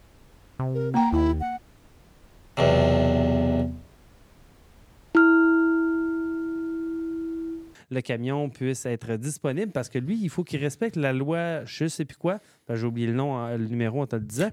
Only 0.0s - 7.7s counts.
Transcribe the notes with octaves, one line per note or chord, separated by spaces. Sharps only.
C3
A#4
A#3 G5 A#5
D#2 E4
F#5
B1 E2 C3
E4 F6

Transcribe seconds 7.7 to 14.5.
le camion puisse être disponible parce que lui, il faut qu'il respecte la loi, je sais plus quoi. Ben, j'ai oublié le nom, hein, le numéro en te le disant.